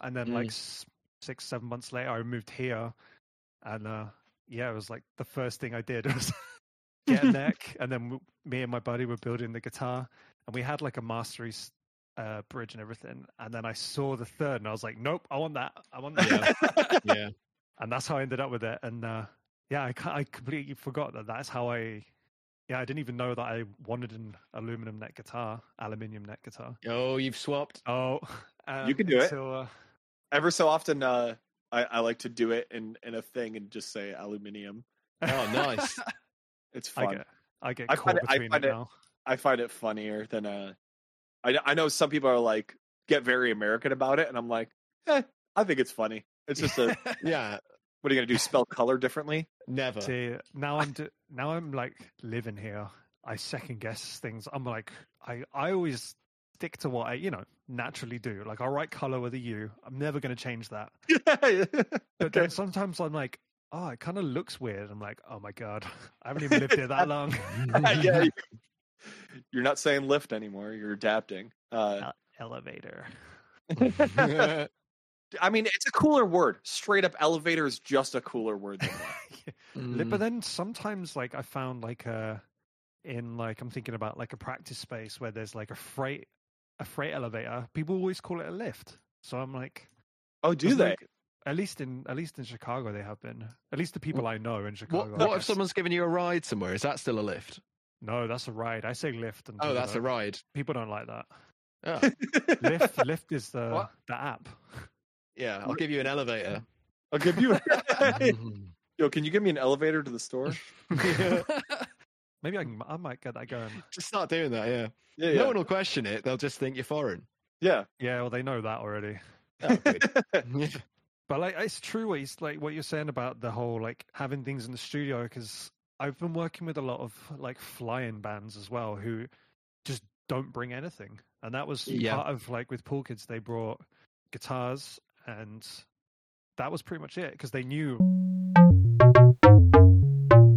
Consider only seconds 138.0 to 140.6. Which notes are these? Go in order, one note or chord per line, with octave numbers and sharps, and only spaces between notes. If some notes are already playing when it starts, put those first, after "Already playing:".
Already playing: F#3
F3
F#2
A#2
B2
B2
G#2
F2
F#2
C#3
A#2